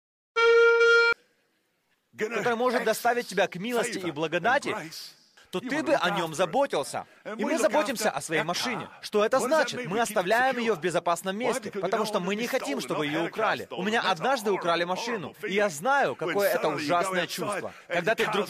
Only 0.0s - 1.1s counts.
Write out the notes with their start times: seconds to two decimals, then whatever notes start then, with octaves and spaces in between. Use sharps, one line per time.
0.37 A#4
0.80 A#4